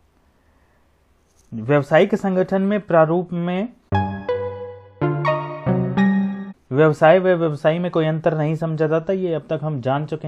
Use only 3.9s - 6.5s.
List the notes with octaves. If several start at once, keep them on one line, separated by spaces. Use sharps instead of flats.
G2 G#5
B4
D3 F4
D#5 A#5 C#6
C3 F#3
G3 G#5 A#6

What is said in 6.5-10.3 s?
व्यवसाय व व्यवसायी में कोई अंतर नहीं समझा जाता, ये अब तक हम जान चुके